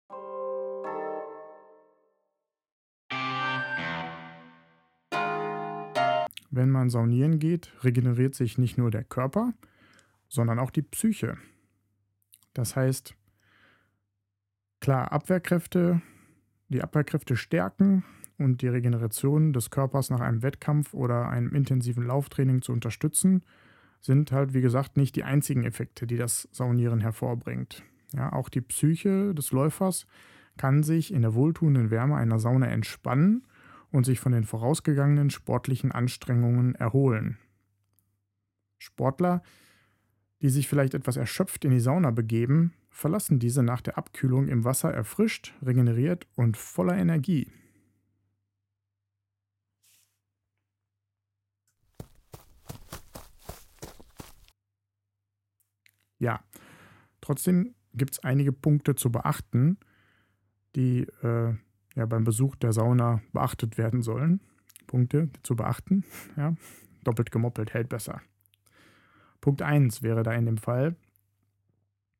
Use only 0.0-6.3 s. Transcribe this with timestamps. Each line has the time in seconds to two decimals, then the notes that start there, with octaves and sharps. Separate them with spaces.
0.10 G3 C5
0.84 D#3 A4
3.11 C3 G4 G#5
3.35 D4 G6
3.78 E2
5.12 D#3 G#3 F4
5.95 C3 D#5 F5